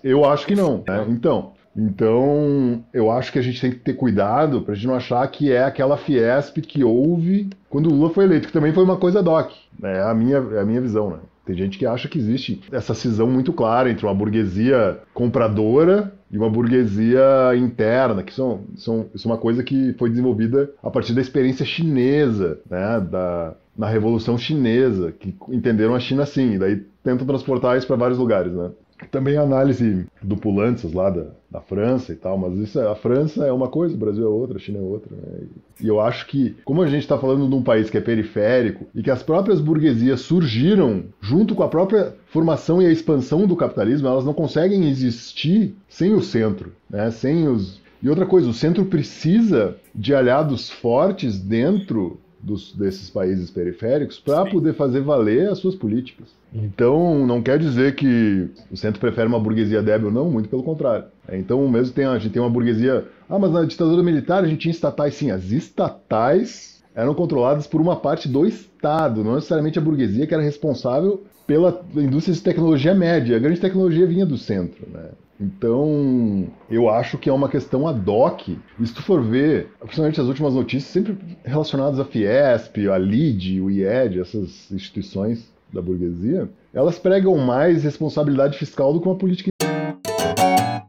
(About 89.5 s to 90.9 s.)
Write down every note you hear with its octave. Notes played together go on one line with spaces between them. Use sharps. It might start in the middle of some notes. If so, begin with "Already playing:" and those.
D#3 F3 D4 D#4
E4 A4
E2 G2 C4 G#4
F#3 C#4 D5 E5 F#5 G5
G2 A#2 D4 G#5